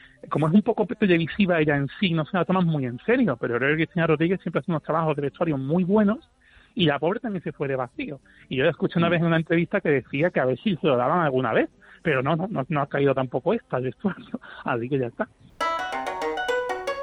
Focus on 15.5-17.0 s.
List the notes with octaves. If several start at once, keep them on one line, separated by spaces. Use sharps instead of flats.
E4
F#4
C3
F#3
D#3
F#5
B4
F#4
C#5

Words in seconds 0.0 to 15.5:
como es un poco televisiva ella en sí, no se la toma muy en serio, pero creo que Cristina Rodríguez siempre hace unos trabajos de vestuario muy buenos y la pobre también se fue de vacío. Y yo la escuché una vez en una entrevista que decía que a ver si se lo daban alguna vez, pero no, no, no, no ha caído tampoco esta el vestuario, así que ya está.